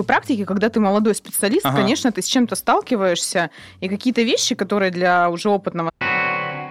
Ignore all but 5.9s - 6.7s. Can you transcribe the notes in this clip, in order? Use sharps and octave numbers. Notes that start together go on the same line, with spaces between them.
D3 F#3 C4 F#4 B4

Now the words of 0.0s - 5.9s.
практики, когда ты молодой специалист, Ага. конечно, ты с чем-то сталкиваешься, и какие-то вещи, которые для уже опытного